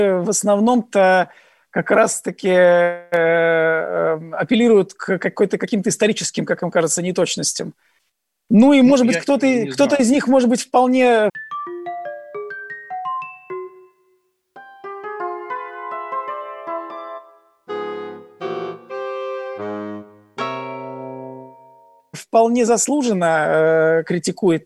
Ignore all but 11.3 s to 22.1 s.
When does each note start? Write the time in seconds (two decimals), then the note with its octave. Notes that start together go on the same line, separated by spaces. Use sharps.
11.35 A6
11.51 D6
11.67 F4
11.86 F5
12.05 D5
12.35 G#4
12.50 G6
12.70 A#6
12.90 F#5
13.05 C6
13.22 E7
13.50 F#4
14.56 G5
14.84 G4
15.03 G#4
15.20 F4
15.50 B4
15.91 E5
16.12 C5
16.28 D5
16.67 E4
16.90 D6
17.69 G#2 F3 B3 G#4
18.41 A#2 E3 F3 A3 F#4 G4
18.90 G4 C5
19.59 G#2
20.38 C3 A#4 C#5 E5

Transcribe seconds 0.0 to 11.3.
в основном-то как раз-таки э, э, апеллируют к какой-то, каким-то историческим, как им кажется, неточностям. Ну и, может быть, кто-то, кто-то из них, может быть, вполне,